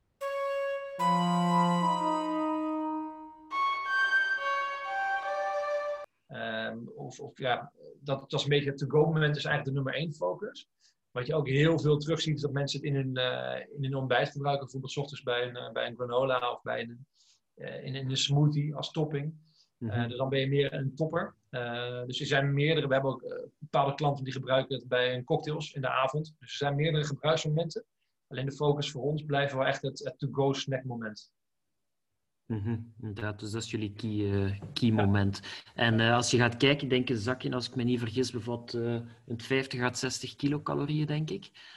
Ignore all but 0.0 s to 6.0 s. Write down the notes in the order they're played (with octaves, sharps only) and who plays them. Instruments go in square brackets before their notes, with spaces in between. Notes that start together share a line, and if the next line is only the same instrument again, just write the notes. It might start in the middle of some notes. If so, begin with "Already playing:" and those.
[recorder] C#5
[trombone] F3 [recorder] B5
[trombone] D#4
[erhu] C#6
G6
C#5
G5
D5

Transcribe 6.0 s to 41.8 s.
Um, of, of, ja, dat, dat is een beetje het to-go-moment, is eigenlijk de nummer één focus. Wat je ook heel veel terugziet, is dat mensen het in hun, uh, in hun ontbijt gebruiken. Bijvoorbeeld ochtends bij een, uh, bij een granola of bij een, in, in een smoothie als topping. Mm dus dan ben je meer een topper. dus er zijn meerdere, we hebben ook bepaalde klanten die gebruiken het bij hun cocktails in de avond. Dus er zijn meerdere gebruiksmomenten. Alleen de focus voor ons blijft wel echt het, het to-go snack Mm inderdaad, dus dat is jullie key, uh, key moment. En uh, als je gaat kijken, denk ik een zakje, als ik me niet vergis, bevat uh, een 50 à 60 kilocalorieën, denk ik.